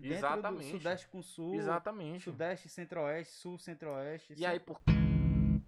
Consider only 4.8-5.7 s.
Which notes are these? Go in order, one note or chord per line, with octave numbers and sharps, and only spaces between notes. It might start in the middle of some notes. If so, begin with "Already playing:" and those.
G#1 C#2 E3 G#3